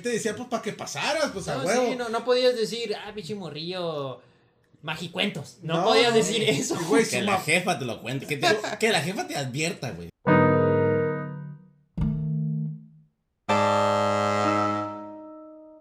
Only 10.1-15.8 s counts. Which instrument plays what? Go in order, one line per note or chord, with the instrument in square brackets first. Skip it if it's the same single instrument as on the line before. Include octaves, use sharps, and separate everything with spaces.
[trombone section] G#2 [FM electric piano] D3 F#3 [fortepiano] B3 D#4 [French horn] A#4
[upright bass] D#3 A3
[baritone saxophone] G#2 [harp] D5 A5
[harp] D#4 E6